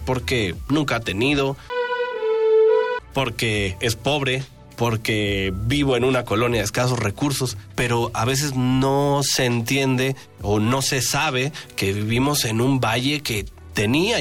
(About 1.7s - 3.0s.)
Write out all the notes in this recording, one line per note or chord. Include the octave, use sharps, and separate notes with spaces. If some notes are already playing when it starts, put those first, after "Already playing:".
Already playing: B4
A4
B4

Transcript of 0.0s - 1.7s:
porque nunca ha tenido,